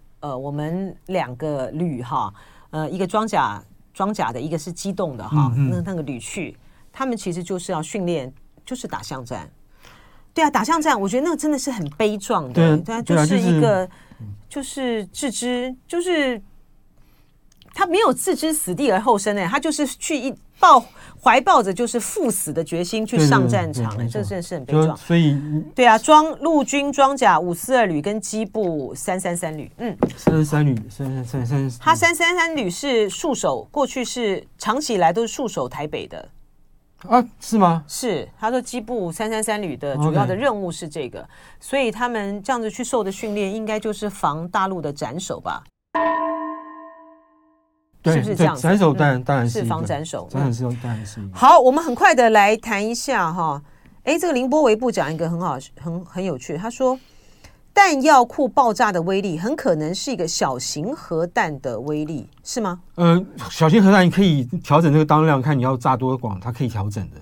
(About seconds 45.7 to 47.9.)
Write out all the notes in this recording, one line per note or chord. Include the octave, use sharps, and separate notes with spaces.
D#4 E5 B5 C6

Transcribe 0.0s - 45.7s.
呃我们两个旅哈，呃一个装甲装甲的，一个是机动的哈，那那个旅去，他们其实就是要训练，就是打巷战。对啊，打巷战，我觉得那个真的是很悲壮的，对，对啊，就是一个就是置之就是。他没有置之死地而后生呢，他就是去一抱怀抱着就是赴死的决心去上战场哎，这真的是很悲壮。所以，对啊，装陆军装甲五四二旅跟机部三三三旅，嗯，三三三旅，三三三三，他三三三旅是戍守，过去是长期以来都是戍守台北的。啊，是吗？是，他说基部三三三旅的主要的任务是这个.所以他们这样子去受的训练，应该就是防大陆的斩首吧？